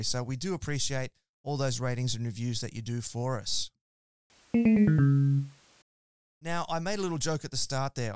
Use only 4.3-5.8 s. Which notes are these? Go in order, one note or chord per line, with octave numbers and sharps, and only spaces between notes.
A#3
A3
G#3
D#3
C#3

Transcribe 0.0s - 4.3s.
So we do appreciate all those ratings and reviews that you do for us.